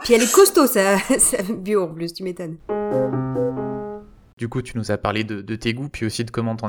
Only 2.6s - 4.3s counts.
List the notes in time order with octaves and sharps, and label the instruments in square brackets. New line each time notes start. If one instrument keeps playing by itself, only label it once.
[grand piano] G#3
[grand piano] C3 [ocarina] C5
[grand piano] C3
[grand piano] C3 [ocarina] B4
[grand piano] G#3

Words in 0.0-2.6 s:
Puis elle est costaud, sa, sa bio en plus, tu m'étonnes.